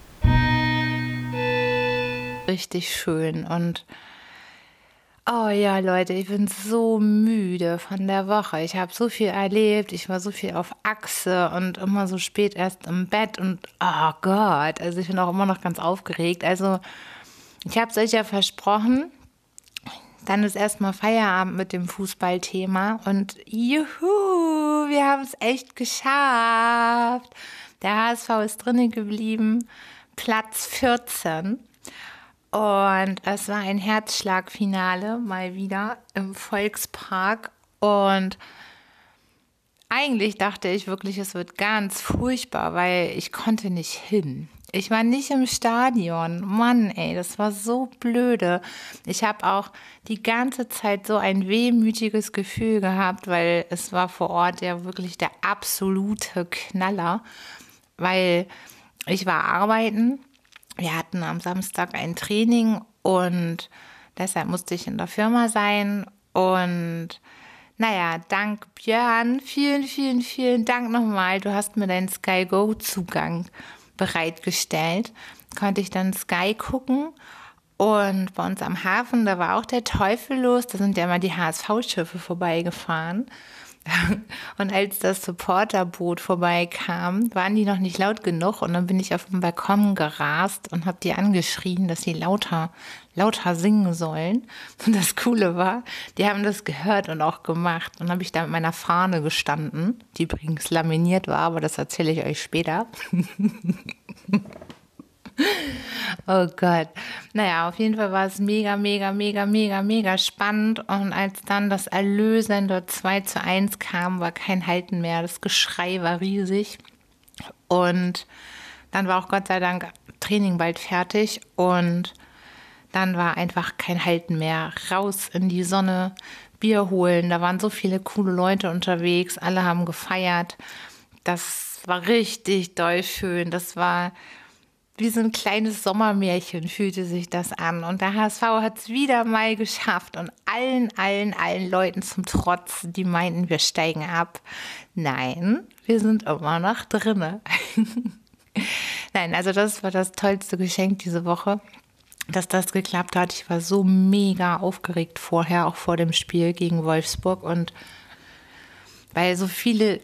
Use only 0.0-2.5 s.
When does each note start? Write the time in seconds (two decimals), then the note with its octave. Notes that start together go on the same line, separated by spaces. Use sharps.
0.24 B2 D#4
1.34 B4 A5